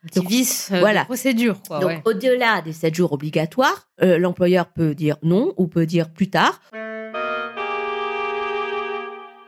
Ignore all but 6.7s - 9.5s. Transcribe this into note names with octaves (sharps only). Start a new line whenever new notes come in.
A3
B2 A#3 D#5
A#3 G4 G#4